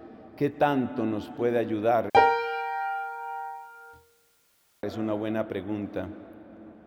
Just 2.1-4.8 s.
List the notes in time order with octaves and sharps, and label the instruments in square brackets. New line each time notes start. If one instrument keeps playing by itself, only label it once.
[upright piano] A#4 G5